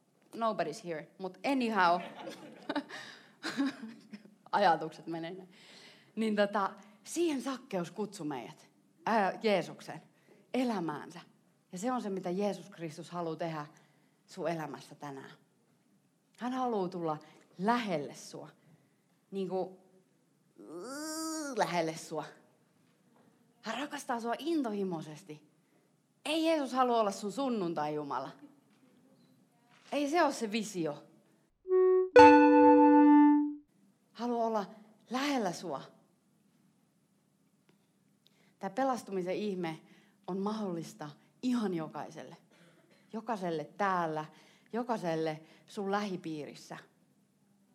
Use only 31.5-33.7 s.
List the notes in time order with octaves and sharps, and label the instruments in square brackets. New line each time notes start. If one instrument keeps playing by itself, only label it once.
[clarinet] F#4
[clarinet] D4 [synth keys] B4 A5